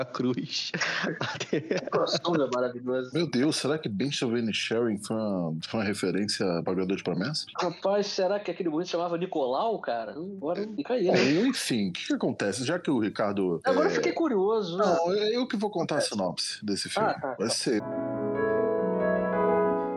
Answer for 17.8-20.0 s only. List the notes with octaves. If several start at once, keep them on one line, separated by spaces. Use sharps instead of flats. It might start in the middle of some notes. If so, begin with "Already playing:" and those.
Already playing: B2 G#3 C#4 E4 B4
C#4
G#3
E4 A4 C#5
B3
F#3
D#5
F#3 C#5 E5
C#5 E5
E4
G#4 B4
B3
G#4
C#4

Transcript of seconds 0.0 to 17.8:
a cruz. Até- crossover maravilhoso. Meu Deus, será que Ben Chauvin Sharing foi uma, foi uma referência a Pagador de Promessas? Rapaz, será que aquele bonito chamava Nicolau, cara? Hum, Agora fica aí, né? Bom, enfim, o que, que acontece? Já que o Ricardo. Agora é, eu fiquei curioso, né? Não, é eu que vou contar a sinopse desse filme. Ah, tá. Vai ser